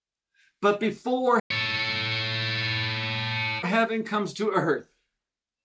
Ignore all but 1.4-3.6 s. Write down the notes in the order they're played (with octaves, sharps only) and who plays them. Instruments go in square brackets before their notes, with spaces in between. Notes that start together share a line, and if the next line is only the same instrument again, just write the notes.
[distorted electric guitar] A4 C#5